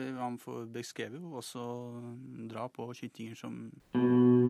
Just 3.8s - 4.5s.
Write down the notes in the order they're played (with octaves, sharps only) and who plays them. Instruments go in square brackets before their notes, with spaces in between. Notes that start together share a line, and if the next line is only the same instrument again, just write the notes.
[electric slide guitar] B2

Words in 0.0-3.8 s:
Han beskrev jo også drap og skytinger som